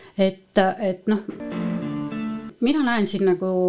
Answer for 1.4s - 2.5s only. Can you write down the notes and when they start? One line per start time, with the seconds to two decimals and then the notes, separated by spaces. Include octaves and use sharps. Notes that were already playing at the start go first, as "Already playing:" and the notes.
Already playing: A#3 D4
1.52 F3 A3
1.82 D3
2.12 A3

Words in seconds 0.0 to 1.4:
et, et noh,